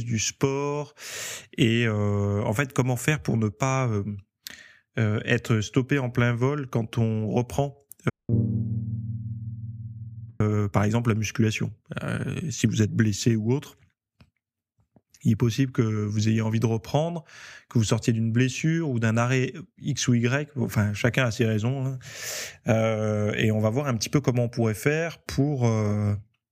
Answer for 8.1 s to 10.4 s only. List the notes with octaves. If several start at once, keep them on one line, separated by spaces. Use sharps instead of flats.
G2 A#2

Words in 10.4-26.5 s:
par exemple la musculation. si vous êtes blessé ou autre, il est possible que vous ayez envie de reprendre, que vous sortiez d'une blessure ou d'un arrêt X ou Y. Enfin, chacun a ses raisons. Hein. Euh, et on va voir un petit peu comment on pourrait faire pour euh,